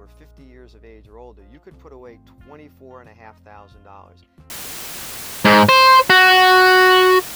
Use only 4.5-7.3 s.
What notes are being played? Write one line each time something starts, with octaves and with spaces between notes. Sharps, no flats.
G#2
C5
F#4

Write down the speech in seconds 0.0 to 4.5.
were 50 years of age or older, you could put away $24,500.